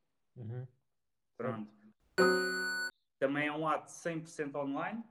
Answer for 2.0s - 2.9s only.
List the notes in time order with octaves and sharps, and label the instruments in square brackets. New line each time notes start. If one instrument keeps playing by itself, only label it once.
[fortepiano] F#3 C4 D#6 [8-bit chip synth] F#6